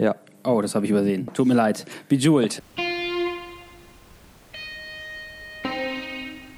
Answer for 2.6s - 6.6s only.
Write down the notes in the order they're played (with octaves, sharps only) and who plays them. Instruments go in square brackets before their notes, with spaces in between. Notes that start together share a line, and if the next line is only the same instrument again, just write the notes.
[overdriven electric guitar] F4
D#5
[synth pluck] C4 [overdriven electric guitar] D#4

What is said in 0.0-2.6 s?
Ja. Oh, das habe ich übersehen. Tut mir leid. Bejeweled.